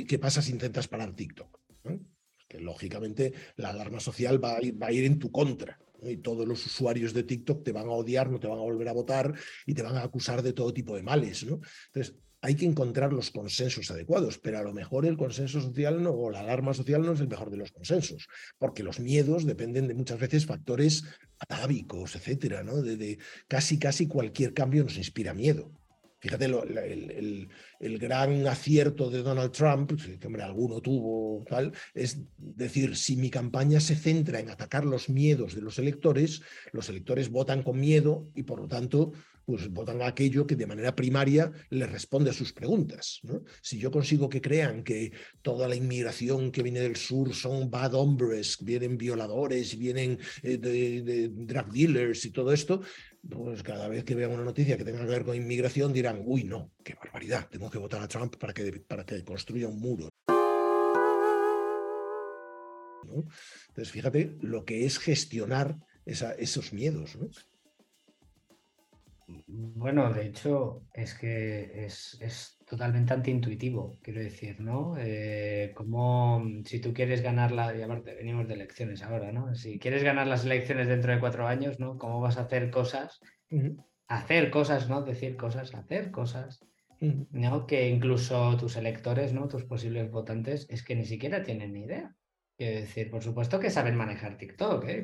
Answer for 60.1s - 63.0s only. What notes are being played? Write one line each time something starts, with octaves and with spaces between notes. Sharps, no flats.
F4 G#4 D5 G5
B4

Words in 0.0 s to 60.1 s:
pasa si intentas parar TikTok? Lógicamente la alarma social va a ir, en tu contra. Y todos los usuarios de TikTok te van a odiar, no te van a volver a votar y te van a acusar de todo tipo de males. ¿no? Entonces, hay que encontrar los consensos adecuados, pero a lo mejor el consenso social no, o la alarma social no es el mejor de los consensos, porque los miedos dependen de muchas veces factores atávicos, etcétera, ¿no? de casi, casi cualquier cambio nos inspira miedo. Fíjate el, gran acierto de Donald Trump, que hombre, alguno tuvo, tal, es decir, si mi campaña se centra en atacar los miedos de los electores, los electores votan con miedo y por lo tanto pues votan a aquello que de manera primaria les responde a sus preguntas. ¿no? Si yo consigo que crean que toda la inmigración que viene del sur son bad hombres, vienen violadores, vienen eh, de, drug dealers y todo esto, pues cada vez que vean una noticia que tenga que ver con inmigración dirán, uy, no, qué barbaridad, tengo que votar a Trump para que, para que construya un muro.